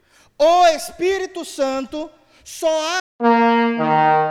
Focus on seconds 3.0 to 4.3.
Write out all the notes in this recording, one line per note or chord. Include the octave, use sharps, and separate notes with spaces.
A#3
D#3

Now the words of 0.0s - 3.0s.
O Espírito Santo só